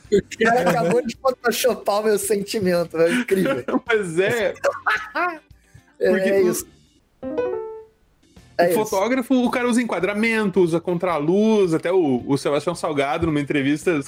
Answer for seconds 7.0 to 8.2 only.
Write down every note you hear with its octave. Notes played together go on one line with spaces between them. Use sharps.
C4
D#4
B4
F#4
A4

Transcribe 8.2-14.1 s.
É o isso. fotógrafo, o cara usa enquadramento, usa contraluz, até o, o Sebastião Salgado, numa entrevista, os